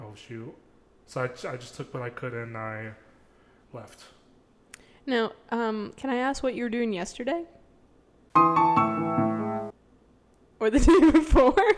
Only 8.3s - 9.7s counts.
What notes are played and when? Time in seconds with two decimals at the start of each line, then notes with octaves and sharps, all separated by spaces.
8.35 E3 C6 D#6
8.56 E3 A5 C#6
8.76 A2 C#6 E6
8.97 E3
9.18 A2
9.39 G#3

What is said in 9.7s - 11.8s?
Or the day before?